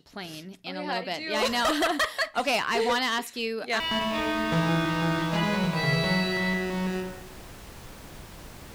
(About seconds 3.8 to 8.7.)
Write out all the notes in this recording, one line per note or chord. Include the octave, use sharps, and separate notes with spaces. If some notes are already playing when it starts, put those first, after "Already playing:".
Already playing: E4
A3
A3
D#4
E3
G#3 B4
G#3
F#3
E3
D#3 E5
C#3
E3
F#3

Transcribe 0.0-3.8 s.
plane in Oh, a yeah, little bit. Yeah, I know. okay, I want to ask you Yes.